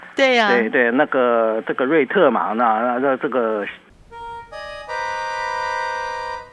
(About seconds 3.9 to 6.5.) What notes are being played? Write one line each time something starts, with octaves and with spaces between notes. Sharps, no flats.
A#4
D5 D#5 G#5 D#6
B4 C5 D#5 A#5 B5 D6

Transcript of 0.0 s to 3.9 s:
对呀，对对，那个这个瑞特嘛，那那那这个